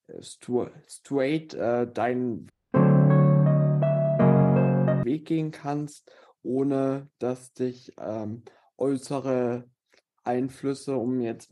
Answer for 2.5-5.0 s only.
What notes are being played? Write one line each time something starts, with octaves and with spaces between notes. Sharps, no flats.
D3 F#3 A3 C4 C5
C#5
D#5
E5
C#3 F#3 A#3 D#5
C5
D#5